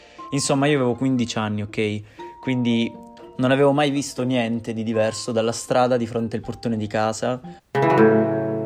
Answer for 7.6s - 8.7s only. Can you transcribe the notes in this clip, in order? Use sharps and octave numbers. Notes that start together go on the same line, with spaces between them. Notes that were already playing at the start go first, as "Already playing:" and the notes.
C#3
E3
F#3
A2